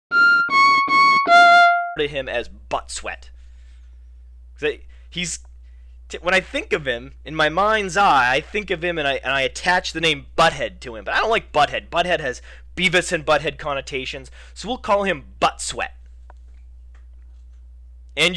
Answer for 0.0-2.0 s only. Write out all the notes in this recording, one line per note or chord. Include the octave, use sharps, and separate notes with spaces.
F6
C#6
C#6
F5